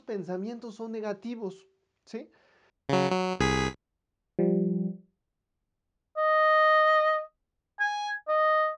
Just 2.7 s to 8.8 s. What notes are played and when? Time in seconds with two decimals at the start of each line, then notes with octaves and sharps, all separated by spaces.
2.89 C#3 F#3
3.12 F#3
3.40 C2 G#4 B6
4.39 F3 G3
6.17 D#5
7.80 G#5
8.29 D#5